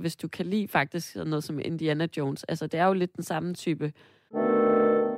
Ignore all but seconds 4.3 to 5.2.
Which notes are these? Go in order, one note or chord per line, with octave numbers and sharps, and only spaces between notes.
B2 D3 D#3 A3 B3 A4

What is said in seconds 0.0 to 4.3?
hvis du kan lide faktisk sådan noget som Indiana Jones, altså det er jo lidt den samme type